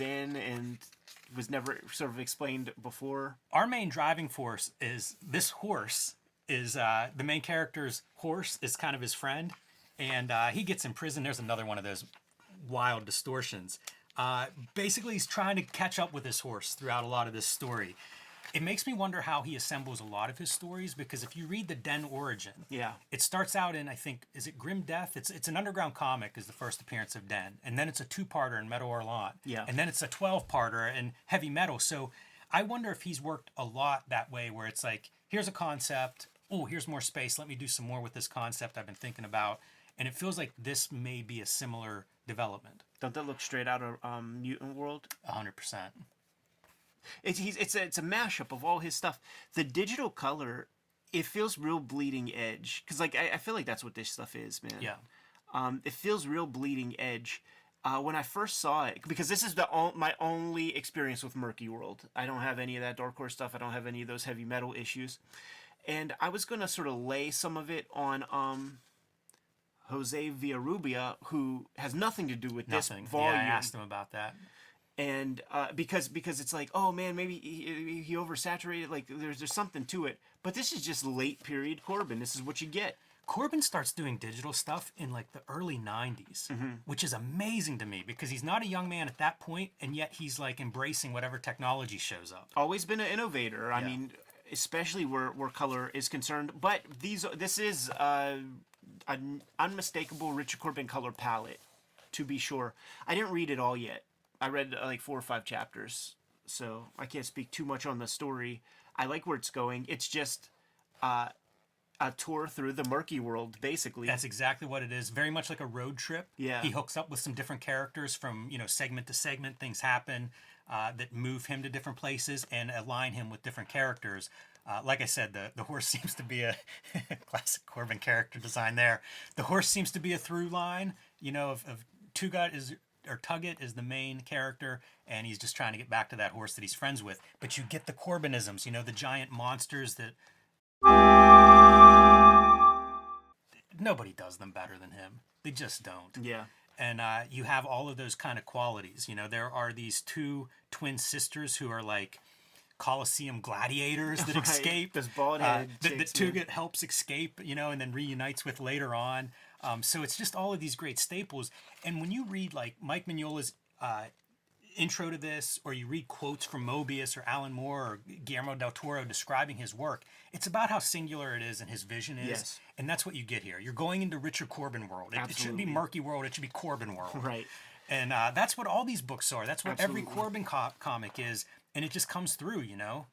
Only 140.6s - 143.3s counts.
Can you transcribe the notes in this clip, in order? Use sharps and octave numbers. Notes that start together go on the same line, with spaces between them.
C#2 A3 C4 G4 G#5 D6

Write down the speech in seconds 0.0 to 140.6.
in and was never sort of explained before. Our main driving force is this horse is uh, the main character's horse is kind of his friend, and uh, he gets in prison. There's another one of those wild distortions. Uh, basically, he's trying to catch up with his horse throughout a lot of this story. It makes me wonder how he assembles a lot of his stories because if you read the Den origin, Yeah. it starts out in I think is it Grim Death? It's it's an underground comic is the first appearance of Den, and then it's a two parter in Metal Hurlant, Yeah. and then it's a twelve parter in Heavy Metal. So I wonder if he's worked a lot that way, where it's like here's a concept, oh here's more space, let me do some more with this concept I've been thinking about, and it feels like this may be a similar development, Don't that look straight out of um, Mutant World? hundred percent. It's he's, it's a, it's a mashup of all his stuff. The digital color, it feels real bleeding edge because like I, I feel like that's what this stuff is, man. Yeah. Um, it feels real bleeding edge, Uh, when I first saw it, because this is the o- my only experience with Murky World. I don't have any of that Dark Horse stuff. I don't have any of those heavy metal issues. And I was gonna sort of lay some of it on um, Jose Villarrubia, who has nothing to do with Nothing. this volume Yeah, I asked him about that. And uh, because because it's like oh man maybe he, he oversaturated like there's there's something to it. But this is just late period Corben. This is what you get. Corben starts doing digital stuff in like the early 90s, Mm-hmm. which is amazing to me because he's not a young man at that point, and yet he's like embracing whatever technology shows up. always been an innovator. I mean especially where where color is concerned. But these this is uh, an unmistakable Richard Corben color palette to be sure. I didn't read it all yet I read like four or five chapters so I can't speak too much on the story I like where it's going it's just uh, a tour through the murky world basically That's exactly what it is. Very much like a road trip. Yeah. He hooks up with some different characters from, you know, segment to segment. Things happen uh, that move him to different places and align him with different characters. Uh, like I said, the, the horse seems to be a classic Corben character design there. The horse seems to be a through line, you know, of, of Tugut is or Tugget is the main character, and he's just trying to get back to that horse that he's friends with. But you get the Corbenisms, you know, the giant monsters that